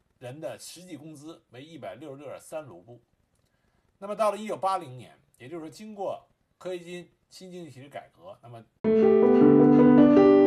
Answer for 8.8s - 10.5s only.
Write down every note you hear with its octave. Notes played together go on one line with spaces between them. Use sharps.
A3
G4
B3
D3
B3
B3
D4
G4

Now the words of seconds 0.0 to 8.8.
人的实际工资为一百六十六点三卢布。那么到了一九八零年，也就是说经过科西金新经济体制改革，那么